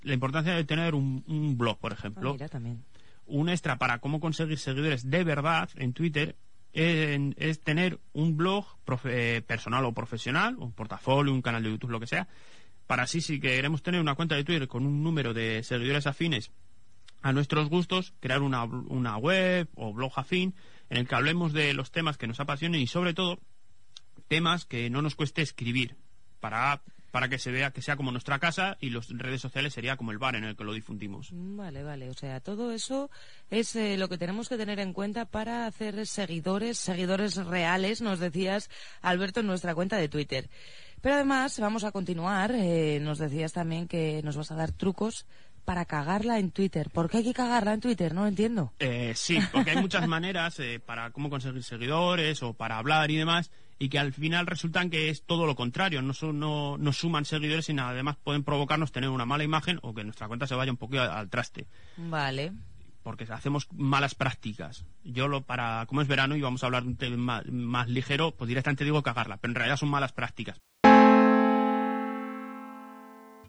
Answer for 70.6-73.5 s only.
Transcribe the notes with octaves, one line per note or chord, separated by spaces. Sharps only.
A3 C4 G#5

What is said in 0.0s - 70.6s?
la importancia de tener un, blog, por ejemplo. Ah, también. Un extra para cómo conseguir seguidores de verdad en Twitter es, tener un blog eh, personal o profesional, un portafolio, un canal de YouTube, lo que sea. Para así, si queremos tener una cuenta de Twitter con un número de seguidores afines a nuestros gustos, crear una, una web o blog afín en el que hablemos de los temas que nos apasionen y sobre todo temas que no nos cueste escribir para para que se vea que sea como nuestra casa y las redes sociales sería como el bar en el que lo difundimos. Vale, vale. O sea, todo eso es eh, lo que tenemos que tener en cuenta para hacer seguidores, seguidores reales, nos decías, Alberto, en nuestra cuenta de Twitter. Pero además, vamos a continuar. Eh, nos decías también que nos vas a dar trucos para cagarla en Twitter. ¿Por qué hay que cagarla en Twitter? No lo entiendo. Eh, sí, porque hay muchas maneras para cómo conseguir seguidores o para hablar y demás y que al final resultan que es todo lo contrario, no, no, no suman seguidores, sino además pueden provocarnos tener una mala imagen o que nuestra cuenta se vaya un poquito al, traste. Vale. Porque hacemos malas prácticas. Yo, lo para como es verano y vamos a hablar de un tema más, ligero, pues directamente digo cagarla, pero en realidad son malas prácticas,